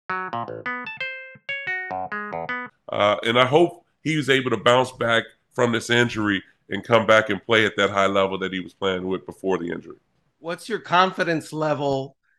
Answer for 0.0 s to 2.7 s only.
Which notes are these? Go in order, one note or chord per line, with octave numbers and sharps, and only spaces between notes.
F#3
A#2
A1
B3
A5
C5
C#5
F#4
F#2
G#3
E2
B3